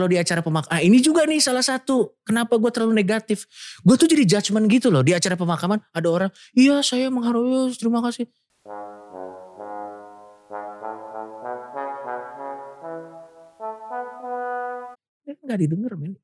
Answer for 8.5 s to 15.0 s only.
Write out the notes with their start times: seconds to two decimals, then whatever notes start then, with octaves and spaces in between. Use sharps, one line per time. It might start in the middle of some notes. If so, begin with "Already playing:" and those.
8.66 G#2
9.12 F#2
9.58 G#2
10.51 G#2
10.82 A2
11.13 A2
11.44 B2
11.75 C#3
12.06 B2
12.37 C#3
12.83 E3
13.60 A3
13.91 B3
14.23 B3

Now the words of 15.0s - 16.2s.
Ya, nggak didengar men.